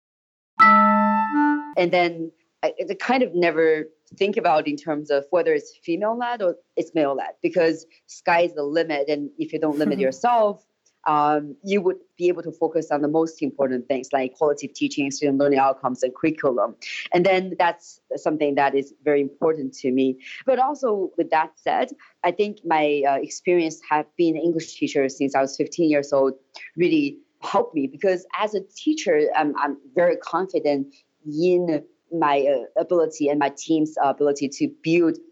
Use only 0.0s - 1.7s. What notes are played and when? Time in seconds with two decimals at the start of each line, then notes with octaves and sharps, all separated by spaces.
0.60 G#3 A5 E6 B6
1.30 D4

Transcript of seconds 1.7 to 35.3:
and then I, I, kind of never think about in terms of whether it's female led or it's male led because sky is the limit, and if you don't limit yourself, um, you would be able to focus on the most important things like quality of teaching, student learning outcomes, and curriculum. And then that's something that is very important to me. But also, with that said, I think my uh, experience have been an English teacher since I was 15 years old really helped me because as a teacher, I'm, I'm very confident in my uh, ability and my team's ability to build